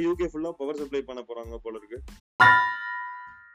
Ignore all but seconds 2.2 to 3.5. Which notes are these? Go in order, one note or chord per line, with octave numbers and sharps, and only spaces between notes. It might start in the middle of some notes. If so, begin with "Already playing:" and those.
B5 F6 A6 A#6